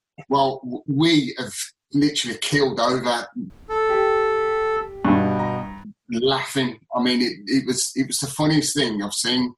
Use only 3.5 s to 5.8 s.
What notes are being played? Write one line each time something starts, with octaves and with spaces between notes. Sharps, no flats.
A4
G4
G2 B2
A#5